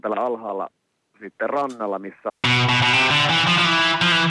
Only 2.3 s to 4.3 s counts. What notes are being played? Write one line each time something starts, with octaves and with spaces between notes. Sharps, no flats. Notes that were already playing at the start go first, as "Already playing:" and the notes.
B2
B2
B2
C3
D3
E3
F3
F3
E3
F3
E3